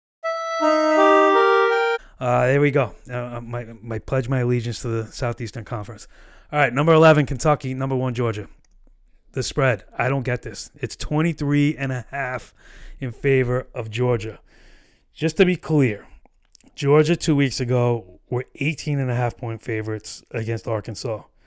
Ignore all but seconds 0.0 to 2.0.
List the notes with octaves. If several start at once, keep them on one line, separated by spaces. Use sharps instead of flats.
E5
D#4
G4
A#4
G5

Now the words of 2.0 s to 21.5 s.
uh, there we go. Uh, my my pledge my allegiance to the Southeastern Conference. All right, number 11 Kentucky, number 1 Georgia. The spread, I don't get this. It's 23 and a half in favor of Georgia. Just to be clear, Georgia 2 weeks ago were 18 and a half point favorites against Arkansas